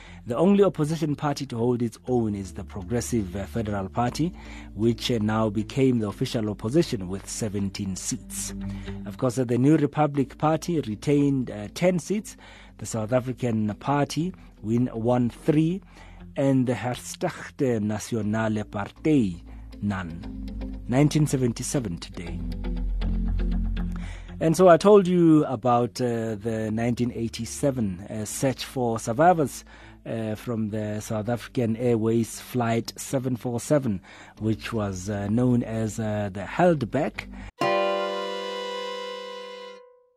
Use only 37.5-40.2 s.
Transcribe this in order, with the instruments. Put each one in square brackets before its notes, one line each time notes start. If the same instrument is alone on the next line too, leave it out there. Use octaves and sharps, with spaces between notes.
[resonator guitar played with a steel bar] G3 F4 [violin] B4 C5